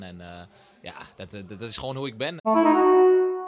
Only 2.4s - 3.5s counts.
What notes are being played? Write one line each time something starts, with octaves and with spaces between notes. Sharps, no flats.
A3
E4
D#4
F#4